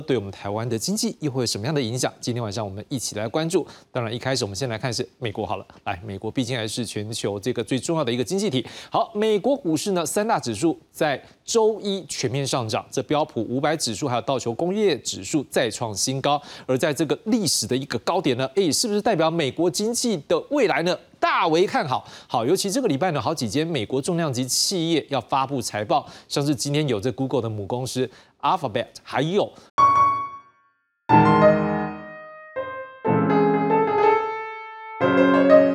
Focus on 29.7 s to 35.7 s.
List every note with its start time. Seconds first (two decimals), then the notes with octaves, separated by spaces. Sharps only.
29.78 C#6
29.96 C#6
31.09 E2 D#3 G#3 A5
31.25 C6
31.42 D#5
32.56 C5
33.05 C#3 E3 G#3 C4 A4
33.30 G#4
33.54 G#4
33.70 A4
33.87 G#4
33.98 G#4
34.03 A4
35.00 C#3 F#3 C#4 C5
35.17 C5
35.34 C#5
35.50 D#5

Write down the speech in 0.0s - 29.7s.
对我们台湾的经济又会有什么样的影响？今天晚上我们一起来关注。当然，一开始我们先来看是美国好了。来，美国毕竟还是全球这个最重要的一个经济体。好，美国股市呢，三大指数在周一全面上涨，这标普五百指数还有道琼工业指数再创新高。而在这个历史的一个高点呢？哎，是不是代表美国经济的未来呢？大为看好。好，尤其这个礼拜呢，好几间美国重量级企业要发布财报，像是今天有这 Google 的母公司 Alphabet，还有